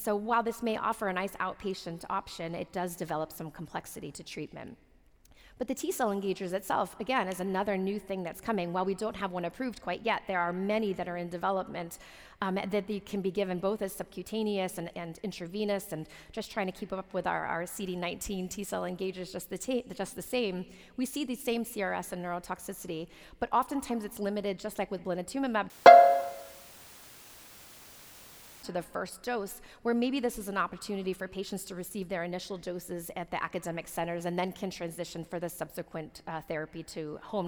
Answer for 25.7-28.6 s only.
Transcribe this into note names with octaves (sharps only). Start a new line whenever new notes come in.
C#5 E5 F5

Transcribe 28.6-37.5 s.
to the first dose, where maybe this is an opportunity for patients to receive their initial doses at the academic centers and then can transition for the subsequent uh, therapy to home